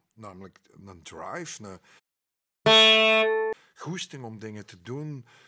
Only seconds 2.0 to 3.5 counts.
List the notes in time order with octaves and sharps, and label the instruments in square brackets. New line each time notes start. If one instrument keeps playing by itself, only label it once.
[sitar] A3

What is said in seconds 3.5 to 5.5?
goesting om dingen te doen,